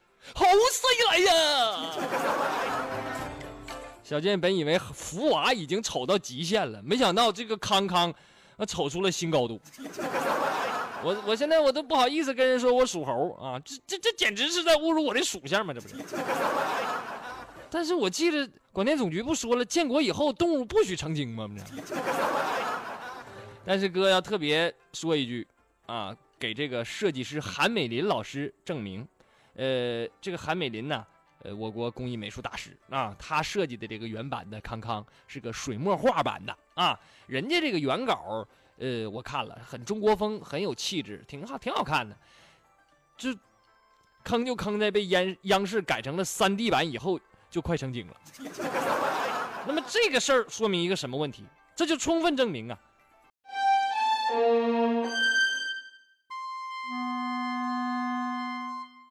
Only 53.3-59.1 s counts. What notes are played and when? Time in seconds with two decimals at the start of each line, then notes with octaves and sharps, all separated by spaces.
53.51 G5
53.95 A5
54.34 A#3
55.06 G6
56.31 C6
56.86 B3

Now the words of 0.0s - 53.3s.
猴赛雷呀。小健本以为福娃已经丑到极限了，没想到这个康康，啊，丑出了新高度。我我现在我都不好意思跟人说我属猴啊，这这这简直是在侮辱我的属相吗？这不是？但是我记得广电总局不说了，建国以后动物不许成精吗？不是？但是哥要特别说一句啊，给这个设计师韩美林老师证明，呃，这个韩美林呢。呃，我国工艺美术大师啊，他设计的这个原版的康康是个水墨画版的啊，人家这个原稿，呃，我看了，很中国风，很有气质，挺好，挺好看的。就 坑就坑在被央央视改成了三 D 版以后，就快成精了。那么这个事儿说明一个什么问题？这就充分证明啊，